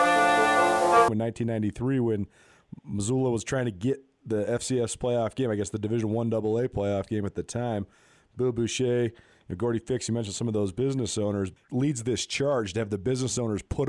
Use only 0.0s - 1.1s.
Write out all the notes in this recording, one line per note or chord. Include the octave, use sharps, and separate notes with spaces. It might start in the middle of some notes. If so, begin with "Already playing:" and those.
Already playing: F3 D4
A2
A2
F3
F3
A#3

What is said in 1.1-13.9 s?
in 1993, when Missoula was trying to get the FCS playoff game, I guess the Division One AA playoff game at the time. Bill Boucher, you know, Gordy Fix, you mentioned some of those business owners, leads this charge to have the business owners put